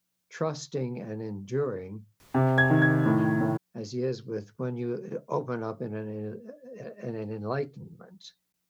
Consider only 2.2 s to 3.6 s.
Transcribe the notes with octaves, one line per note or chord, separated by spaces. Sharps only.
C3
G#6
D#3
G#6
A2
A2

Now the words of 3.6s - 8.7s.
as he is with when you open up in an, in an enlightenment.